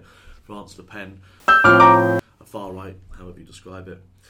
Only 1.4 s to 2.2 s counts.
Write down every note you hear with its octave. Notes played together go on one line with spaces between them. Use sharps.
E6 G6
A2 F3 C4 D6 F6
A#5 D6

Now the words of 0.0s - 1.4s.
it. France, Le Pen,